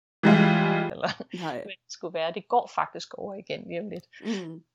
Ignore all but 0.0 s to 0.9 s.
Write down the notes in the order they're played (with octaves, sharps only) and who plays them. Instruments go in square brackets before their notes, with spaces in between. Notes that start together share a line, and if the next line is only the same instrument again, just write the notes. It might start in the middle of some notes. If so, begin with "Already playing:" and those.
[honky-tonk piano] E3 G3 G#3 F4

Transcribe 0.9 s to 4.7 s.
eller Nej. det skulle være. Det går faktisk over igen lige om lidt. Mm.